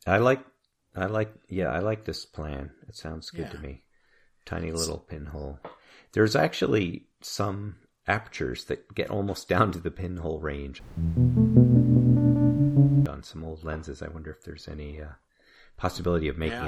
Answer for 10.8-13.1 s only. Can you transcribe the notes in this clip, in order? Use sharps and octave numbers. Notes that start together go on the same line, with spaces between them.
E2
B2
A3
B2
D4
B2
D4
D4
C#3
C#3